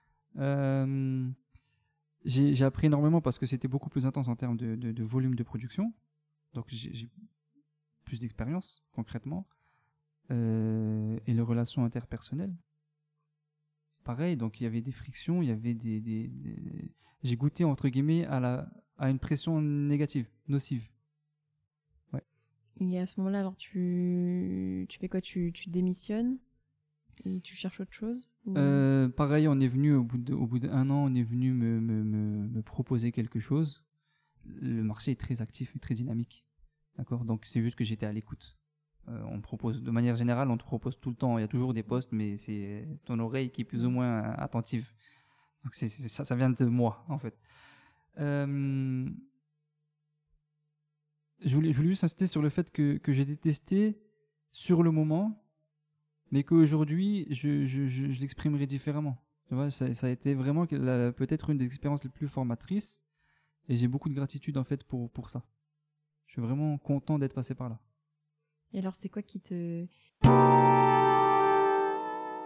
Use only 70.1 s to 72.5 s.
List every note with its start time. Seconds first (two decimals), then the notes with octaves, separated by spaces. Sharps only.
70.24 C3 F#3 A#3 D#4 G4 A4 B4